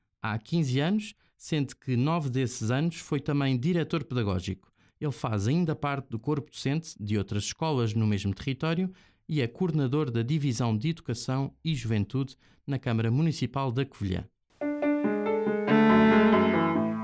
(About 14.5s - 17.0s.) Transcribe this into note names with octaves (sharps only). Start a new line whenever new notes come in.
D4
D4
G#3
A4
G#3
D3 A3
F#2
G#3
F#2
E3
A2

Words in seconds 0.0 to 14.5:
Há 15 anos, sendo que nove desses anos foi também diretor pedagógico ele faz ainda parte do corpo docente de outras escolas no mesmo território e é coordenador da Divisão de Educação e Juventude na Câmara Municipal da Covilhã.